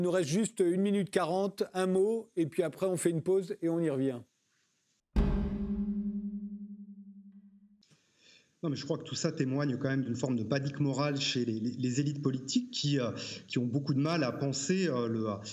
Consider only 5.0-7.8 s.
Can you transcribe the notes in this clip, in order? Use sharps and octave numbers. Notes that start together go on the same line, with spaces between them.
G3 G#3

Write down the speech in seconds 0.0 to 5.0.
il nous reste juste une minute quarante, un mot, et puis après on fait une pause et on y revient.